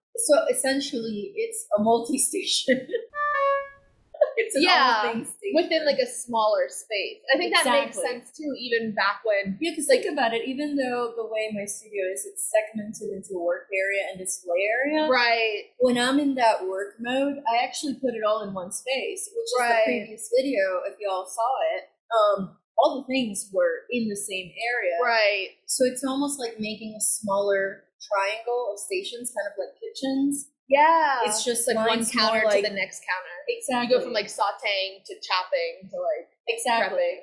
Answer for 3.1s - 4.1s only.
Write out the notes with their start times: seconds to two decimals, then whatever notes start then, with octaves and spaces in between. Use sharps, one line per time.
3.15 D5
3.34 C#5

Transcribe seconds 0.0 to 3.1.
so essentially, it's a multi-station.